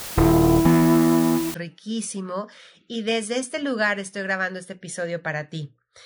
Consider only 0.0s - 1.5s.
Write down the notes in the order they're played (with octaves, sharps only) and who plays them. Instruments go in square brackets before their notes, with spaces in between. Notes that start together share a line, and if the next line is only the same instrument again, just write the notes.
[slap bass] D#1 [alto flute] E4
[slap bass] E3 B3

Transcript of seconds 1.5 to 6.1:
riquísimo, y desde este lugar estoy grabando este episodio para ti.